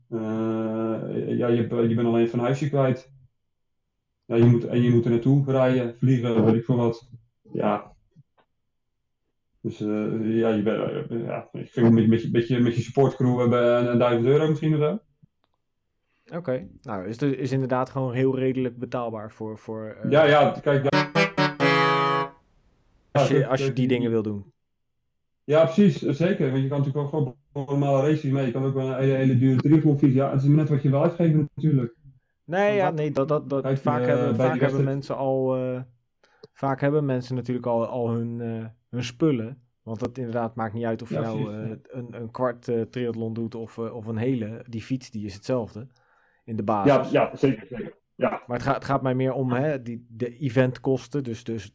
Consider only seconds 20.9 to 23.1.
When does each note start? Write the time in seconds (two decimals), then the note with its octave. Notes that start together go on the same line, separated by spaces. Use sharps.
20.92 D3 F#3
21.15 E3 G3
21.37 D3 F#3
21.60 C#3 E3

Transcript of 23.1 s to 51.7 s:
als, je, als je die dingen wil doen. Ja, precies, zeker. Want je kan natuurlijk ook gewoon normale races mee. Je kan ook wel een hele, hele dure triathlonfiets. Ja, het is net wat je wil uitgeven natuurlijk. Nee, ja, nee, dat, dat, dat, Kijk, vaak hebben, vaak hebben mensen al, vaak hebben mensen natuurlijk al, al hun, hun spullen. Want dat inderdaad maakt niet uit of je Ja, nou eh, een, een kwart eh, triathlon doet of, eh, of een hele. Die fiets, die is hetzelfde in de Ja, basis. ja, zeker, zeker. Ja, Maar het gaat, het gaat mij meer om hè, die, de eventkosten, dus, dus